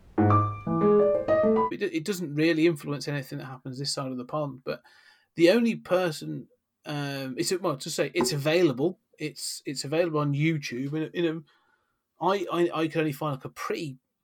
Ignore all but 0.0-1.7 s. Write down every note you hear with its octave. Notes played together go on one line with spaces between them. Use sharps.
G#2
D6
E3
G#3
D5
C5
D#5
A3
B5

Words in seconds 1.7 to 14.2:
It it doesn't really influence anything that happens this side of the pond, but the only person um, it's well to say it's available. It's it's available on YouTube, you know, I, I I only find like a pretty